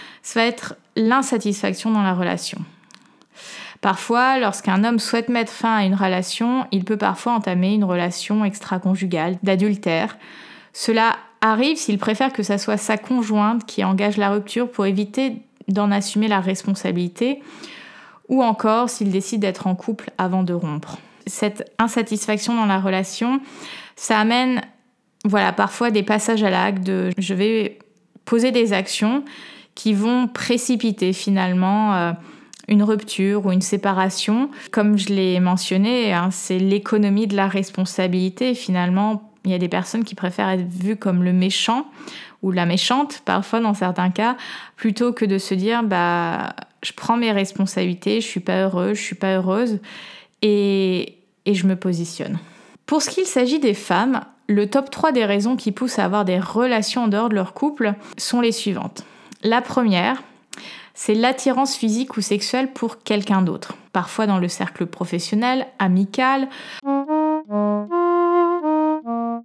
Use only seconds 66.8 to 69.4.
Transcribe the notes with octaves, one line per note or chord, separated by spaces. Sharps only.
C#4
D#4
G#3
F4
D#4
A#3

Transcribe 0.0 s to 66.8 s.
ça va être l'insatisfaction dans la relation. Parfois, lorsqu'un homme souhaite mettre fin à une relation, il peut parfois entamer une relation extra-conjugale, d'adultère, cela arrive s'il préfère que ça soit sa conjointe qui engage la rupture pour éviter d'en assumer la responsabilité, ou encore s'il décide d'être en couple avant de rompre. Cette insatisfaction dans la relation, ça amène voilà, parfois des passages à l'acte de je vais poser des actions qui vont précipiter finalement euh, une rupture ou une séparation. Comme je l'ai mentionné, hein, c'est l'économie de la responsabilité. Finalement, il y a des personnes qui préfèrent être vues comme le méchant ou la méchante, parfois dans certains cas, plutôt que de se dire bah je prends mes responsabilités, je suis pas heureuse, je suis pas heureuse et, et je me positionne. Pour ce qu'il s'agit des femmes, le top 3 des raisons qui poussent à avoir des relations en dehors de leur couple sont les suivantes. La première, c'est l'attirance physique ou sexuelle pour quelqu'un d'autre, parfois dans le cercle professionnel, amical